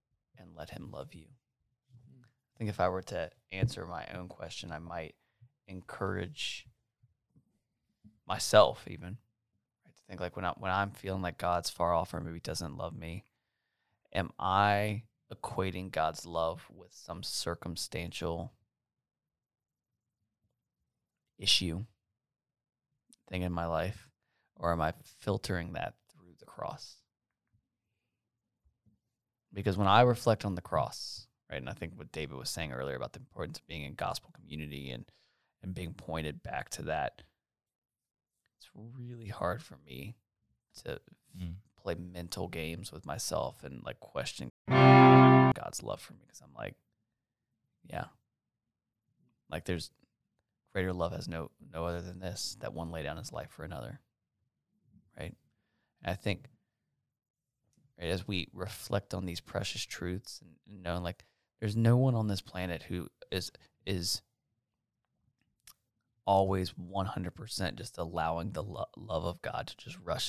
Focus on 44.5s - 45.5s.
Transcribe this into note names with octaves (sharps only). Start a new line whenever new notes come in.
C3 G3 F4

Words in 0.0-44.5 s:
and let him love you. Mm-hmm. I think if I were to answer my own question, I might encourage myself even. Right? To think like when I when I'm feeling like God's far off or maybe doesn't love me, am I equating God's love with some circumstantial issue thing in my life? Or am I filtering that through the cross? Because when I reflect on the cross, right, and I think what David was saying earlier about the importance of being in gospel community and and being pointed back to that, it's really hard for me to Mm. play mental games with myself and like question